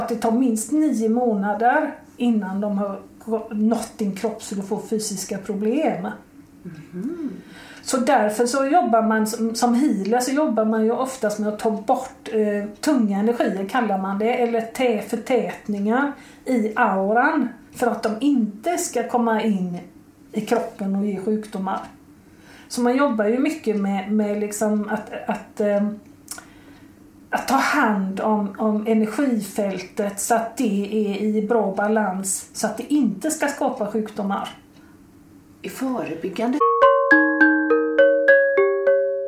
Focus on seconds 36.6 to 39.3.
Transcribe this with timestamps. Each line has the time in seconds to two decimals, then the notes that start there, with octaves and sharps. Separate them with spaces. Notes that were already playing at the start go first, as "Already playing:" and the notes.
Already playing: A#4 C#6
36.82 C#5 C6
37.11 D#4 G#6
37.41 D#4 G6
37.70 A#4
37.99 C#5
38.28 C#5 G#6
38.57 G4
38.87 C#5